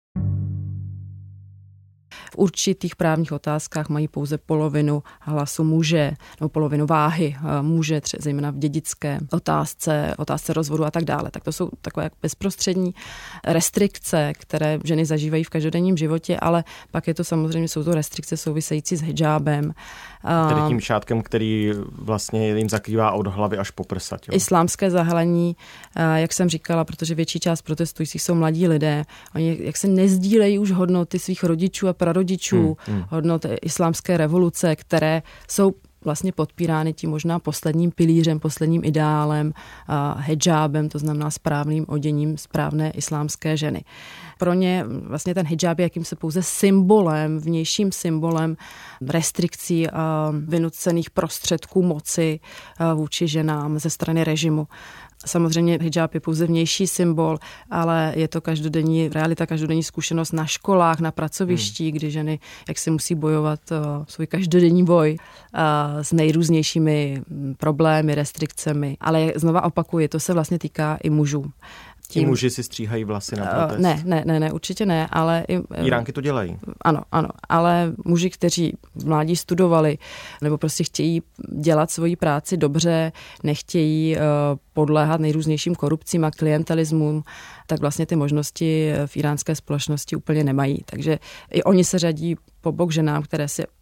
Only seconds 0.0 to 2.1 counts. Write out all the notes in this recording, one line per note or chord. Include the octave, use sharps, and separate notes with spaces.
G2 D3 F#3